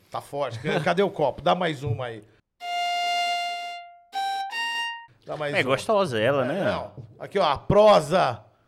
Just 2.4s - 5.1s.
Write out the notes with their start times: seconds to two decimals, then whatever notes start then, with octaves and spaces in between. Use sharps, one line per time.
2.64 F5
4.14 G5
4.52 A#5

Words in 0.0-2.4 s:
Tá forte. Cadê o copo? Dá mais uma aí.